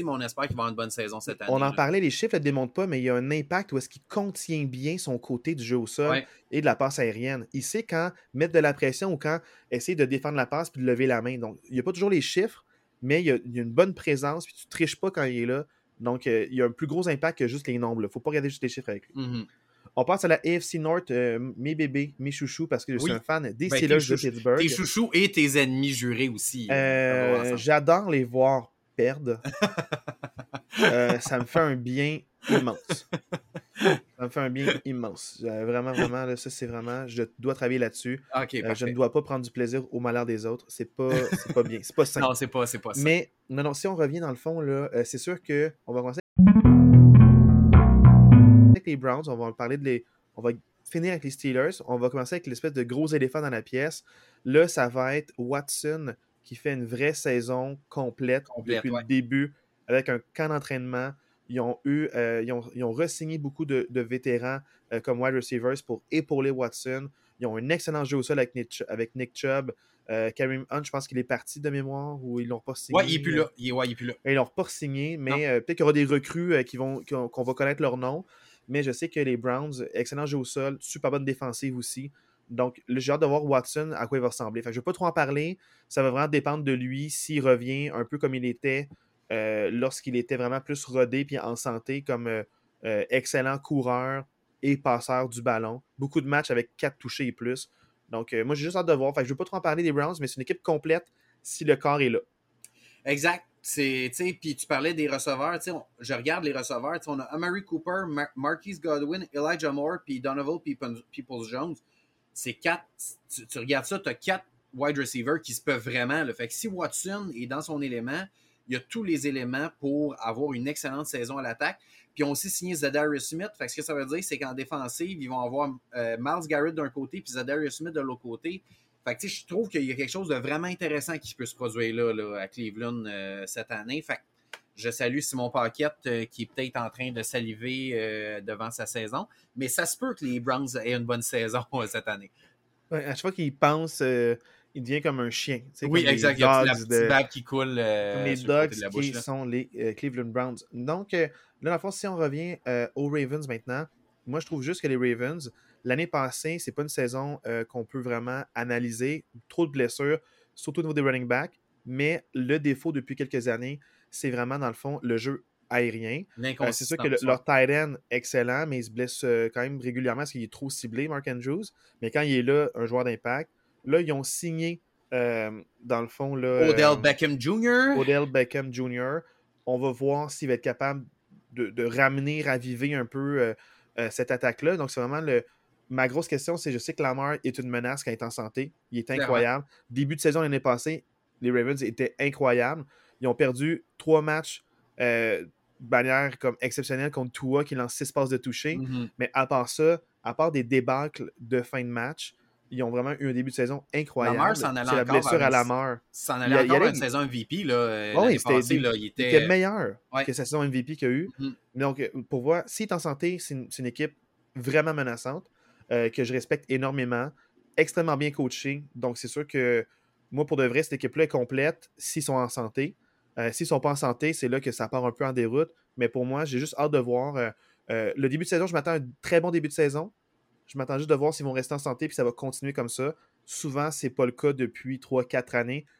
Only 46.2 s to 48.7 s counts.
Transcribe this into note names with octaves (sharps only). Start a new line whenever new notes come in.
F#3
G#3
A3
E1 B3
B2
G#3
E1 A3
B2
B1
B1
A2 B3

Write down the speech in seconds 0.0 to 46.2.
mais on espère qu'il va avoir une bonne saison cette année. On en parlait, les chiffres ne le démontrent pas, mais il y a un impact où est-ce qu'il contient bien son côté du jeu au sol et de la passe aérienne. Il sait quand mettre de la pression ou quand essayer de défendre la passe puis de lever la main. Donc, il n'y a pas toujours les chiffres, mais il y a, une bonne présence, puis tu ne triches pas quand il est là. Donc, euh, il y a un plus gros impact que juste les nombres. Il ne faut pas regarder juste les chiffres avec lui. Mm-hmm. On passe à la AFC North, euh, mes bébés, mes chouchous, parce que je suis un fan des ben, Steelers de Pittsburgh. Tes chouchous et tes ennemis jurés aussi. Euh, j'adore les voir perdre. Ça me fait un bien immense. Ça me fait un bien immense. vraiment, vraiment, là, ça c'est vraiment, je dois travailler là-dessus. je ne dois pas prendre du plaisir au malheur des autres. C'est pas, pas bien. C'est pas simple. Non, c'est pas, pas ça. Mais non, non, si on revient dans le fond, là, c'est sûr qu'on va commencer